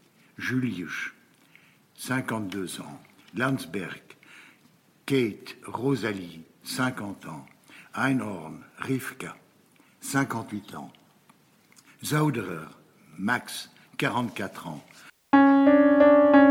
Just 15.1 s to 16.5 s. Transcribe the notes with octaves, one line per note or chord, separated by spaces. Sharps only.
C#4
D4
D4
C#4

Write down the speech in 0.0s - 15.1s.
Julius, 52 ans. Landsberg, Kate Rosalie, 50 ans. Einhorn Rivka, 58 ans. Zauderer Max, 44 ans.